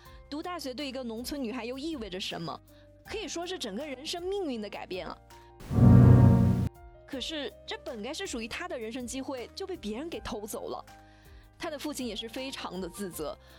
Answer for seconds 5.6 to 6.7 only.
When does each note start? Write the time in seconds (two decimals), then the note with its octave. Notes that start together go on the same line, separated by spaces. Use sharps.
5.72 G1 C2 F#2 B2 F#3 A#3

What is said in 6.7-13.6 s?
可是这本该是属于他的人生机会，就被别人给偷走了。他的父亲也是非常的自责，